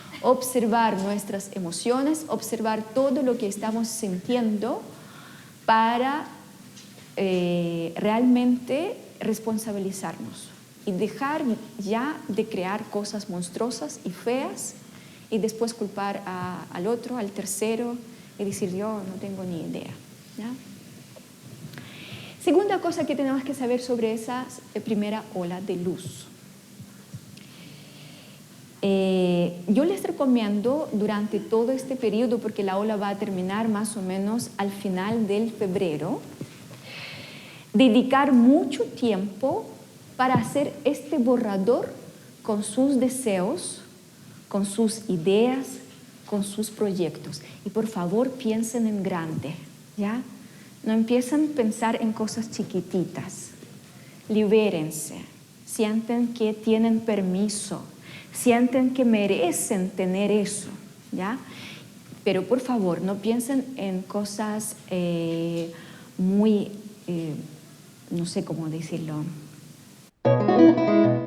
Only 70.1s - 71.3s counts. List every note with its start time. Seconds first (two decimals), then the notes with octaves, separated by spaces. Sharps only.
70.25 B2 C#5
70.40 G#3
70.48 F#4
70.56 B3 E4
70.68 D#4
70.72 B3 E4
70.87 G#3
71.04 B2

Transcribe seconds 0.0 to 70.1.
observar nuestras emociones, observar todo lo que estamos sintiendo para eh, realmente responsabilizarnos y dejar ya de crear cosas monstruosas y feas y después culpar al otro, al tercero y decir yo no tengo ni idea. Segunda cosa que tenemos que saber sobre esa primera ola de luz. Eh, yo les recomiendo durante todo este periodo, porque la ola va a terminar más o menos al final del febrero, dedicar mucho tiempo para hacer este borrador con sus deseos, con sus ideas, con sus proyectos. Y por favor piensen en grande, ¿ya? No empiecen a pensar en cosas chiquititas. Libérense, sienten que tienen permiso, sienten que merecen tener eso, ¿ya? Pero por favor, no piensen en cosas eh, muy, eh, no sé cómo decirlo,